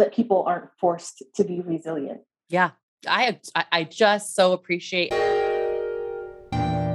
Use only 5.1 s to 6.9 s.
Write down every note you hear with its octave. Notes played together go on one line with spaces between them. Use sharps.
F#4 G#4 A#4 D5 D#5 G5
E2 A#2 D4 G5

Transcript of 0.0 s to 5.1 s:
that people aren't forced to be resilient. Yeah. I I just so appreciate